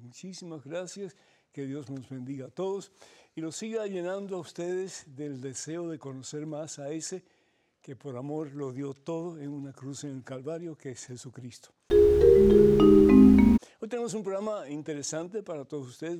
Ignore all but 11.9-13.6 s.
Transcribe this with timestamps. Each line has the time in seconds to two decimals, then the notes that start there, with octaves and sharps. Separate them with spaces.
11.91 D2 F4 G#4
12.14 D3
12.21 G4 A#4
12.35 G#3
12.50 F4 G#4
12.58 D3
12.80 G#3 D#4 G4
13.02 D2
13.09 G#3 C4
13.25 D2
13.39 A#3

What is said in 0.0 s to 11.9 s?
Muchísimas gracias, que Dios nos bendiga a todos y los siga llenando a ustedes del deseo de conocer más a ese que por amor lo dio todo en una cruz en el Calvario, que es Jesucristo.